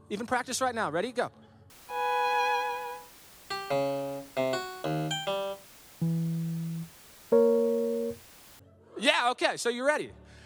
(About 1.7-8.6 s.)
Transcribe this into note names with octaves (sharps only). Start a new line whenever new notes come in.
B4 G#5
G4
C#3
C3
F#4
D#2
G5
G3
E3
A#3 A#4 C#5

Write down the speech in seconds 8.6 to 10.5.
Yeah, okay, so you're ready.